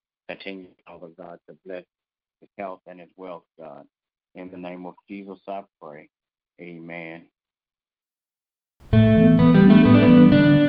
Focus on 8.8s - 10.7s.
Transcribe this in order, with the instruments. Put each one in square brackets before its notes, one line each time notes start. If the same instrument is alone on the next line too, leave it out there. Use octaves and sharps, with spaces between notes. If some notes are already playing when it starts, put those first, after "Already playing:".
[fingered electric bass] A2 [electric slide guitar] A3
[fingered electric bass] E3 B3
[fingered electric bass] E3 [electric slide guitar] B3
[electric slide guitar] G3
[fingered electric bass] B3
[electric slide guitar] A3 [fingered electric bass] D4
[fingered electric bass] A2 [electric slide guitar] B3
[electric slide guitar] D4
B3
[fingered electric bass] E3 G3 D4
[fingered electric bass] D3 [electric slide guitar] D4